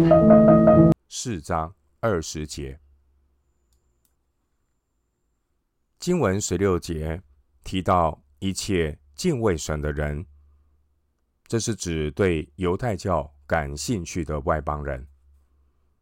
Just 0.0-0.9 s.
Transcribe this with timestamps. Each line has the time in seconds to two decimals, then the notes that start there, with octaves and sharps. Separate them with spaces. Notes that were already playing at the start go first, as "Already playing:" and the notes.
Already playing: E3
0.11 D#5
0.21 A3
0.30 D#5
0.48 E3 D#5
0.67 D#5
0.76 E3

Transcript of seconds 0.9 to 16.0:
四章二十节，经文十六节提到一切。敬畏神的人，这是指对犹太教感兴趣的外邦人。